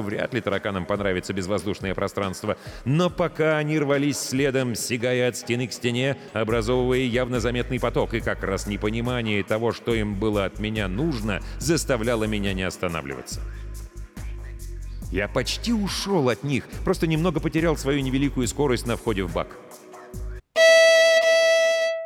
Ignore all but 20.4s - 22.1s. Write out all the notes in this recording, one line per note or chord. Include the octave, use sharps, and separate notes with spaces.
E5
E5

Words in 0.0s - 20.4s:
Вряд ли тараканам понравится безвоздушное пространство. Но пока они рвались следом, сигая от стены к стене, образовывая явно заметный поток, и как раз непонимание того, что им было от меня нужно, заставляло меня не останавливаться. Я почти ушел от них, просто немного потерял свою невеликую скорость на входе в бак.